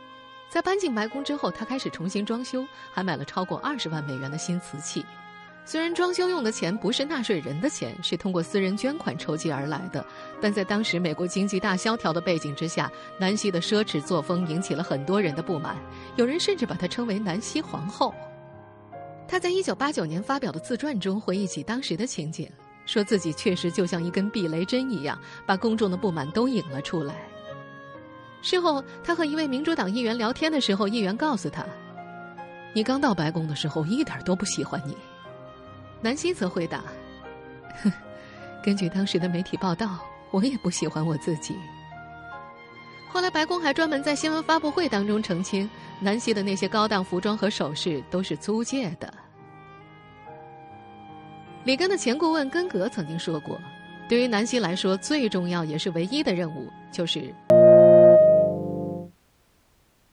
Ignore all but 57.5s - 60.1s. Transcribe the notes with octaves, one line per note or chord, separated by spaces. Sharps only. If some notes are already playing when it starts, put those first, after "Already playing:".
Already playing: A#2 F3 D#5
G2 D3 F3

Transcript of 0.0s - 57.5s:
在搬进白宫之后，他开始重新装修，还买了超过二十万美元的新瓷器。虽然装修用的钱不是纳税人的钱，是通过私人捐款筹集而来的，但在当时美国经济大萧条的背景之下，南希的奢侈作风引起了很多人的不满，有人甚至把她称为“南希皇后”。她在一九八九年发表的自传中回忆起当时的情景，说自己确实就像一根避雷针一样，把公众的不满都引了出来。事后，他和一位民主党议员聊天的时候，议员告诉他：“你刚到白宫的时候，一点都不喜欢你。”南希则回答：“根据当时的媒体报道，我也不喜欢我自己。”后来，白宫还专门在新闻发布会当中澄清，南希的那些高档服装和首饰都是租借的。里根的前顾问根格曾经说过：“对于南希来说，最重要也是唯一的任务就是